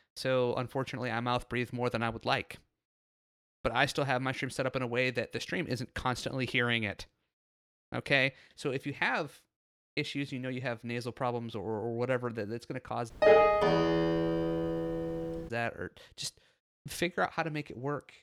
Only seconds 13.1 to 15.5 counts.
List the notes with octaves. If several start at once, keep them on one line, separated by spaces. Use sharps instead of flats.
G#4 D#5
E2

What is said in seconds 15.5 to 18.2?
that, or just figure out how to make it work.